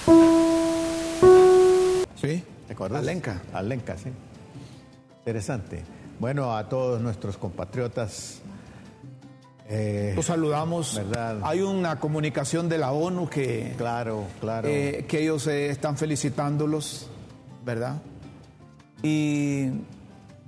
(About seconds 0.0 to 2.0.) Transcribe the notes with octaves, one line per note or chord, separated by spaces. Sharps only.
E4
F#4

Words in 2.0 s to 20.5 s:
Sí. ¿Te acuerdas? Alenca. Alenca, sí. Interesante. Bueno, a todos nuestros compatriotas. Eh, Los saludamos. ¿verdad? Hay una comunicación de la ONU que. Claro, claro. Eh, que ellos eh, están felicitándolos, ¿verdad? Y.